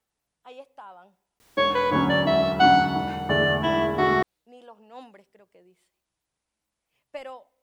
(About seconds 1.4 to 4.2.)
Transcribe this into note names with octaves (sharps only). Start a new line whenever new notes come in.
E1 C#5
B4
D2 D3 F#3 C#4 C#5
D5
E1 E5
D2 D3 F#3 C#4 F#5
E1
E2 D3 A3 D5
E1 E4
D3 A3 F#4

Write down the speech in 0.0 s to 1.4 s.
ahí estaban,